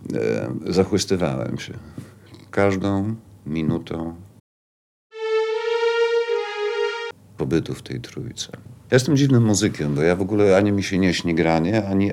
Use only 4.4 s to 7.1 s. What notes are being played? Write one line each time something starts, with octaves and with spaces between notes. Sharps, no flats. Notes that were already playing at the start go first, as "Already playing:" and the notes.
A4
A#4
G#4
A#4